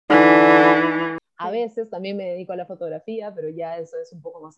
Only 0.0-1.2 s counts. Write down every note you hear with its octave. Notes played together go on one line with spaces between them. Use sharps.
D3 E3 D#4 G#5 B6